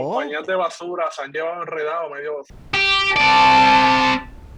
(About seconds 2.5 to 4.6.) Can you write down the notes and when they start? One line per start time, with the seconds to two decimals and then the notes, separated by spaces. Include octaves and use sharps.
2.74 G4
3.16 C4 D5 A5